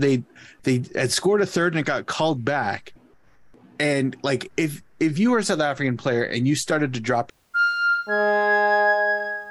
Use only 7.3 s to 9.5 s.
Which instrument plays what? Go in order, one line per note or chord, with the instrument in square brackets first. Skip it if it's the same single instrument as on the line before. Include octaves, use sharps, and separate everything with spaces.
[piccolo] F6
[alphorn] G#3 [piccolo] G#6